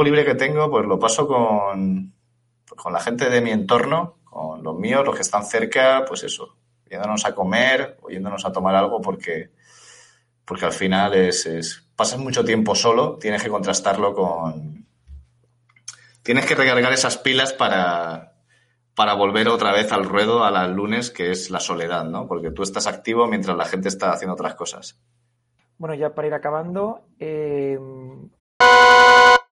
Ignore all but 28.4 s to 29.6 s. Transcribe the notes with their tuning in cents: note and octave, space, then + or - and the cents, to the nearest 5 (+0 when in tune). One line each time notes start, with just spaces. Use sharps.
B4 +0 F#5 -10 C6 +0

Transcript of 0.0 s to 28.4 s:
libre que tengo, pues lo paso con, con la gente de mi entorno, con los míos, los que están cerca, pues eso, yéndonos a comer o yéndonos a tomar algo porque, porque al final es, es, pasas mucho tiempo solo, tienes que contrastarlo con... Tienes que recargar esas pilas para, para volver otra vez al ruedo a las lunes, que es la soledad, ¿no? Porque tú estás activo mientras la gente está haciendo otras cosas. Bueno, ya para ir acabando, eh,